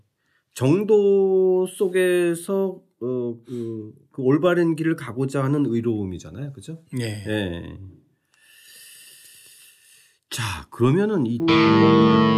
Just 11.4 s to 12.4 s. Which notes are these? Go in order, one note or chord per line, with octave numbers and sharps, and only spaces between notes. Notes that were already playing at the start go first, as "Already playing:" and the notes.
Already playing: E3
A2 D#3
G3
D#3
A3
A3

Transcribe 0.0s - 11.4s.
정도 속에서 어, 그, 그 올바른 길을 가고자 하는 의로움이잖아요, 그죠? 예. 예. 자, 그러면은 이